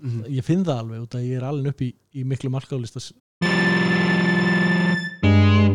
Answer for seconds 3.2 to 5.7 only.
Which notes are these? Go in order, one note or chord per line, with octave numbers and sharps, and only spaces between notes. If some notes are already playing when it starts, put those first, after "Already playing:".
F3 G3 A6
G2 G#3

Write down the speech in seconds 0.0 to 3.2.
Mm -hmm. ég finn það alveg út að ég er alveg upp í, í miklu